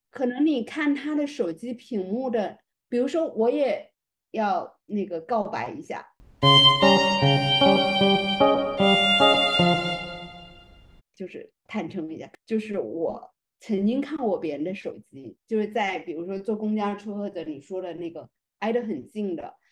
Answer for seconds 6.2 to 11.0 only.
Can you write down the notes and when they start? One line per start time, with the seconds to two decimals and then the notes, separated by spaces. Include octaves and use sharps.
6.43 C#3 C6
6.82 G3 C#4 A#5
7.22 C#3 G5
7.61 G3 C#4
8.01 G3
8.40 C#4 G#4 D#5
8.80 G3 F5
9.20 C#4 G#4 D#5
9.59 F3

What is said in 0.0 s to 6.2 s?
可能你看他的手机屏幕的，比如说，我也要那个告白一下，